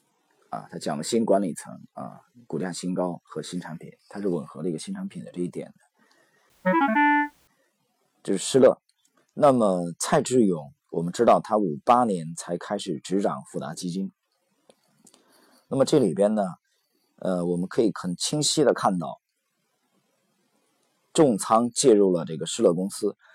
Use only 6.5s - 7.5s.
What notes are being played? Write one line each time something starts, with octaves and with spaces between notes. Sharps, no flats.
F#3
E4
C#4
A3
D4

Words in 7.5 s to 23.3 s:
就是施乐。那么蔡志勇，我们知道他五八年才开始执掌富达基金。那么这里边呢，呃，我们可以很清晰的看到，重仓介入了这个施乐公司。